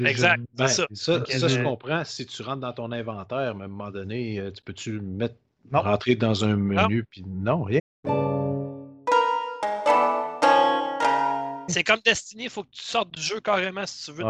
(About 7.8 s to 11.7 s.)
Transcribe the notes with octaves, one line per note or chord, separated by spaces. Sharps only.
G2 C#3 D5 A5
A#4 B4
G#3
E3 B3 A4 D5
D#3 F3 C#4
C#3 G3 A#4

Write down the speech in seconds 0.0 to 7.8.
Exact. Ben, ça. ça, ça, je comprends. Si tu rentres dans ton inventaire, mais à un moment donné, euh, tu peux-tu le mettre, Non. rentrer dans un menu, puis non, rien.